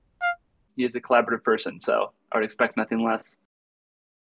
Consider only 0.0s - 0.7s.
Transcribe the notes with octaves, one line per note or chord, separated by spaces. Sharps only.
F5